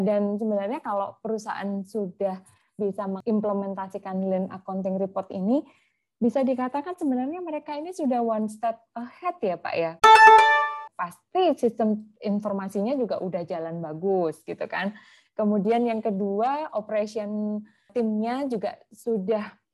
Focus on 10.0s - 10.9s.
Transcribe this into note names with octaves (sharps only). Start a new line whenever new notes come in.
A4
A5
A4
D5